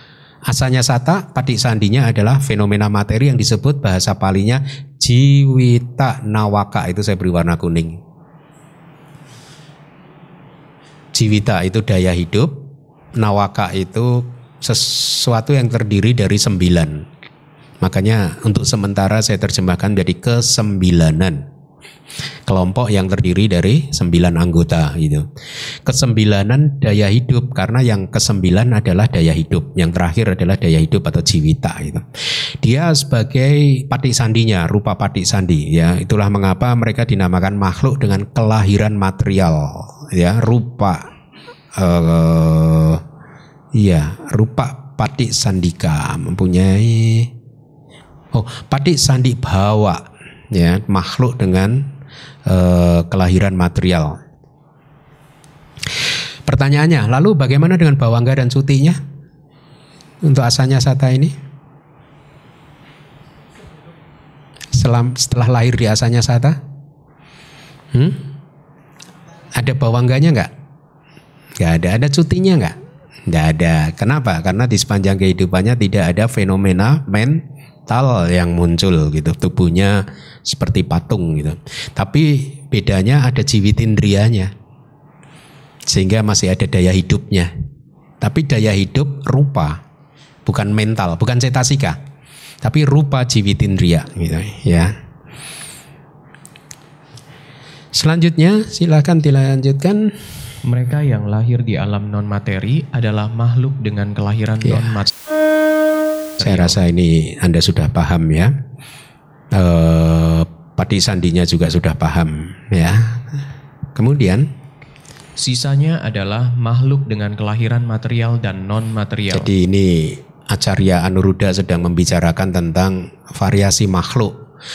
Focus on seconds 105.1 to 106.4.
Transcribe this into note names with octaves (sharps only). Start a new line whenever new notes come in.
D#4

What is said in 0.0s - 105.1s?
Asanya sata, patik sandinya adalah fenomena materi yang disebut bahasa palinya jiwita nawaka. Itu saya beri warna kuning. Jiwita itu daya hidup, nawaka itu sesuatu yang terdiri dari sembilan. Makanya untuk sementara saya terjemahkan menjadi kesembilanan kelompok yang terdiri dari sembilan anggota gitu. Kesembilanan daya hidup karena yang kesembilan adalah daya hidup, yang terakhir adalah daya hidup atau jiwita gitu. Dia sebagai patik sandinya, rupa patik sandi ya. Itulah mengapa mereka dinamakan makhluk dengan kelahiran material ya, rupa uh, ya, rupa patik sandika mempunyai oh, patik sandi bawa ya, makhluk dengan eh, kelahiran material. Pertanyaannya, lalu bagaimana dengan bawangga dan sutinya untuk asanya sata ini? Setelah, setelah lahir di asanya sata, hmm? ada bawangganya nggak? Nggak ada. Ada cutinya nggak? Nggak ada. Kenapa? Karena di sepanjang kehidupannya tidak ada fenomena mental yang muncul gitu. Tubuhnya seperti patung gitu. Tapi bedanya ada jiwitindrianya. Sehingga masih ada daya hidupnya. Tapi daya hidup rupa, bukan mental, bukan cetasika. Tapi rupa jiwitindria gitu ya. Selanjutnya silakan dilanjutkan. Mereka yang lahir di alam non-materi adalah makhluk dengan kelahiran Ya, non-material.